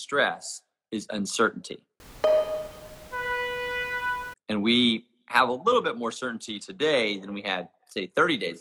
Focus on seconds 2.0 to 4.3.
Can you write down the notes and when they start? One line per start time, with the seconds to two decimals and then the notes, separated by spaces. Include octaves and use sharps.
2.24 D#5
3.14 B4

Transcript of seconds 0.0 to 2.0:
stress is uncertainty.